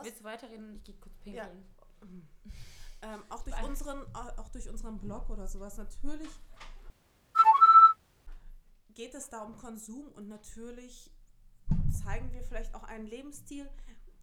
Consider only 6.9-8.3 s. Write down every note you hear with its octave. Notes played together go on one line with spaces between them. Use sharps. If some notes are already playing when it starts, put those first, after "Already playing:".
E6
A5
C#6
E6